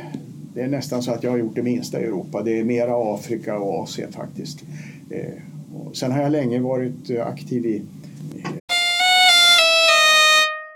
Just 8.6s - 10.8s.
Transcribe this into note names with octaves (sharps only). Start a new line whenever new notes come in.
F5
F#5
F5
E5
D#5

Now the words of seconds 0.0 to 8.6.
det är nästan så att jag har gjort det minsta i Europa. Det är mera Afrika och Asien faktiskt. Sen har jag länge varit aktiv i